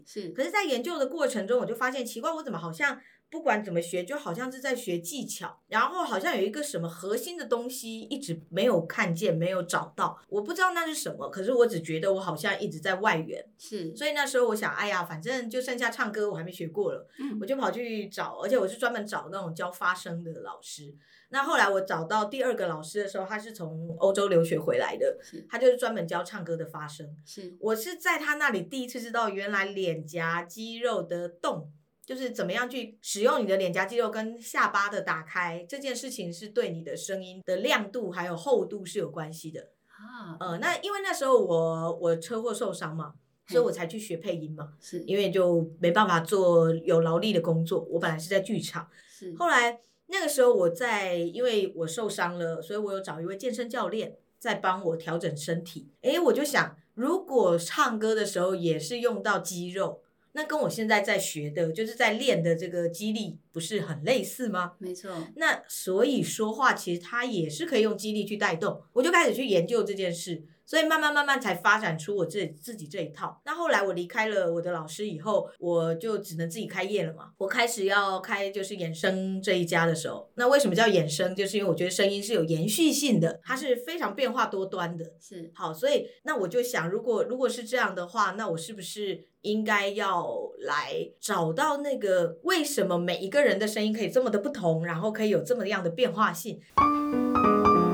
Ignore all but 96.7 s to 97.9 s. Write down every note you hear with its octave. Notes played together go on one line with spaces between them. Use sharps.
C#6
D4 D6
B3
D#6
G#3 D6
D6
F3